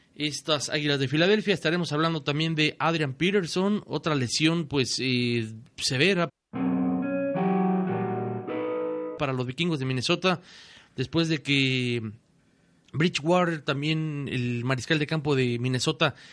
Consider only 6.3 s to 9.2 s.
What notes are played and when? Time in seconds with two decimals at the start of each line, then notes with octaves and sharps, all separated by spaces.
6.53 F#2 B2 C4
7.02 C#4
7.34 E3 F#3 F#4 G4
7.87 A#2 G3 F#4
8.48 D#4 A4 B4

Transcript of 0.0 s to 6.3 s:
estas Águilas de Filadelfia estaremos hablando también de Adrian Peterson otra lesión pues eh, severa